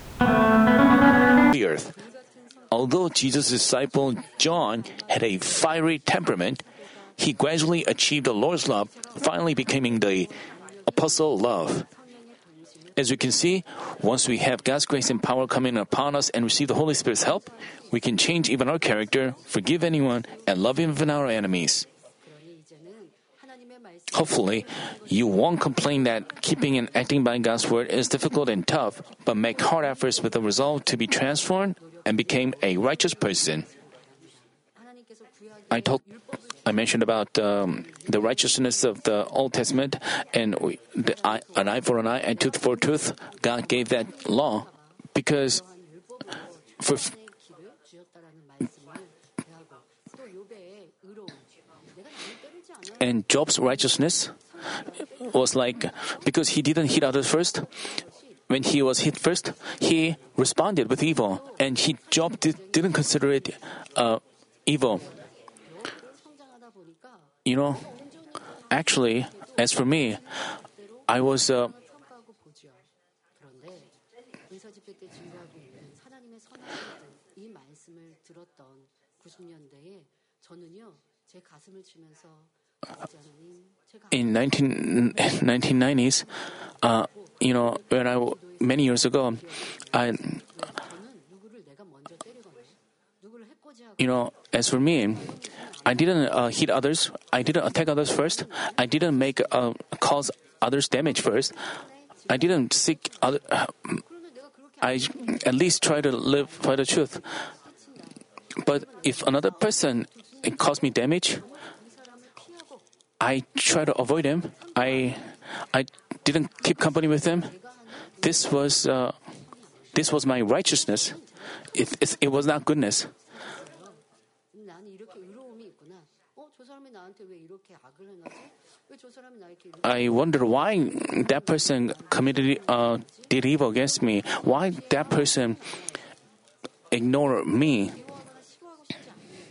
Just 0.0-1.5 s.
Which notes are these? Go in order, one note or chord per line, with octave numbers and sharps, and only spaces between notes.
B3
A3
B3
C#4
B3
C#4
B3
D4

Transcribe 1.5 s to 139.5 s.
the earth. Although Jesus' disciple John had a fiery temperament, he gradually achieved the Lord's love, finally becoming the apostle love. As we can see, once we have God's grace and power coming upon us and receive the Holy Spirit's help, we can change even our character, forgive anyone, and love even our enemies. Hopefully, you won't complain that keeping and acting by God's word is difficult and tough, but make hard efforts with a resolve to be transformed and become a righteous person. I told. I mentioned about um, the righteousness of the Old Testament and the eye, an eye for an eye and tooth for a tooth. God gave that law because for and Job's righteousness was like because he didn't hit others first. When he was hit first, he responded with evil, and he Job did, not consider it uh, evil you know, actually, as for me, I was. Uh, in 19, 1990s, uh, you know, when I many years ago, I you know, as for me, I didn't uh, hit others. I didn't attack others first. I didn't make uh, cause others damage first. I didn't seek other. Uh, I at least try to live by the truth. But if another person caused me damage, I try to avoid them. I I didn't keep company with them. This was uh, this was my righteousness. It, it, it was not goodness. I wonder why that person committed uh, did evil against me. Why that person ignored me?